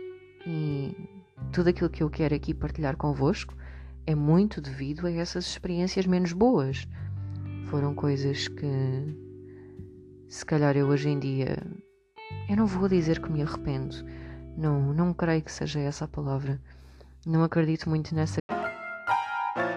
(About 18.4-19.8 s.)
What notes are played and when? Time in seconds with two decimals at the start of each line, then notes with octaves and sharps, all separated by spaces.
18.49 E2 G#3 F4
18.62 E5 F6 C7
19.07 G5 G#5 A#5 B5 F6
19.56 A#2 F3 E4 F4 C#5 A6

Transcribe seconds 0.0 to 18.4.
E tudo aquilo que eu quero aqui partilhar convosco é muito devido a essas experiências menos boas. Foram coisas que, se calhar, eu hoje em dia. Eu não vou dizer que me arrependo, não, não creio que seja essa a palavra. Não acredito muito nessa